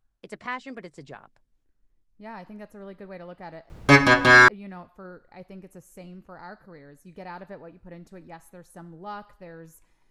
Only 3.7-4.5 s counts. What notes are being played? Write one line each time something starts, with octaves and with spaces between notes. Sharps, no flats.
C#3
B2
B2